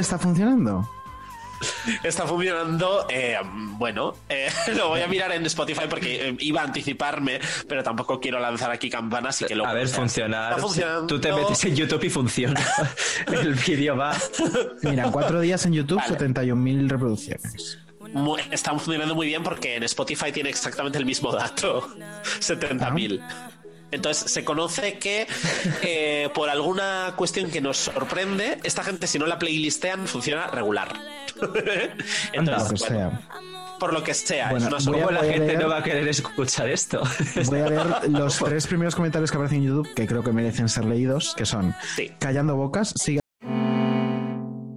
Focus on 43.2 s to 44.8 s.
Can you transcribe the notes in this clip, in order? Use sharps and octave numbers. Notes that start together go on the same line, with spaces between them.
C3 A3 B3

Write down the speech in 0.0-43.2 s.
está funcionando? Está funcionando, eh, bueno, eh, lo voy a mirar en Spotify porque eh, iba a anticiparme, pero tampoco quiero lanzar aquí campanas y que luego... A ver, funcionar. Está funcionando. Tú te metes en YouTube y funciona. el vídeo va. Mira, cuatro días en YouTube, Vale. 71.000 reproducciones. Mu- Está funcionando muy bien porque en Spotify tiene exactamente el mismo dato, 70.000. Entonces se conoce que eh, por alguna cuestión que nos sorprende, esta gente si no la playlistean funciona regular. Anda, Entonces, que bueno, sea. Por lo que sea, Bueno, voy a- ¿Cómo la gente leer- no va a querer escuchar esto? Voy a leer los tres primeros comentarios que aparecen en YouTube que creo que merecen ser leídos, que son Sí. Callando bocas, sigue